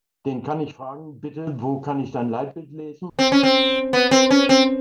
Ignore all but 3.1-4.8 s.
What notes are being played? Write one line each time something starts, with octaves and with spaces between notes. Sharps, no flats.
C4
C#4
C4
B3
C4
C#4
C4